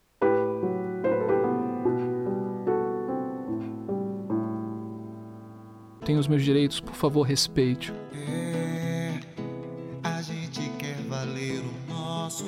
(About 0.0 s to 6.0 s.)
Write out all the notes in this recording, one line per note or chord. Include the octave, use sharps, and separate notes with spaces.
A2 G4 B4
F#3
A2 C5
B4
A4
G4 B4
B3
B2
G3
B2 F#4 A4
C4
A2
G3
A2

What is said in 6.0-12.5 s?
tenho os meus direitos, por favor, respeite. É, a gente quer valer o nosso